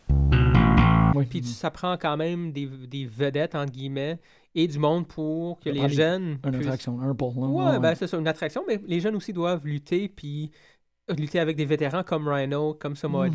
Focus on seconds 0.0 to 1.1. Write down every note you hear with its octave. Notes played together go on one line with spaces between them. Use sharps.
C#2
B2
A1
A1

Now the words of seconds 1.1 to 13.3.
oui. Puis tu- ça prend quand même des, des vedettes, entre guillemets, et du monde pour que les jeunes. Une puissent- attraction, un là. Ouais, ouais. ben c'est ça, une attraction, mais les jeunes aussi doivent lutter, puis lutter avec des vétérans comme Rhino, comme Samoa Mhm.